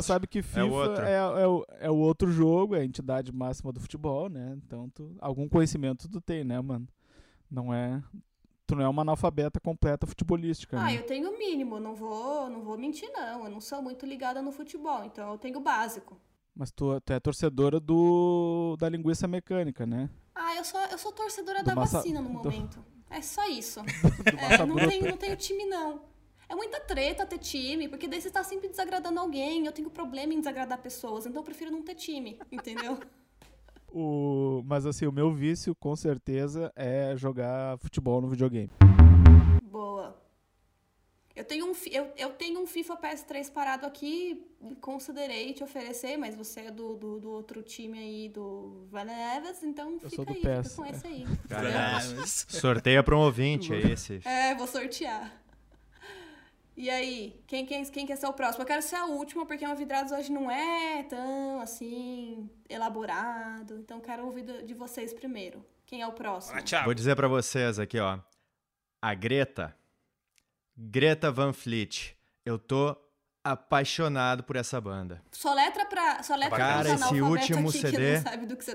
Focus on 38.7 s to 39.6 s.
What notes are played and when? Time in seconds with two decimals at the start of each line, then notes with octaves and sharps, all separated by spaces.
38.81 G2
38.99 E2
39.11 F2
39.25 E2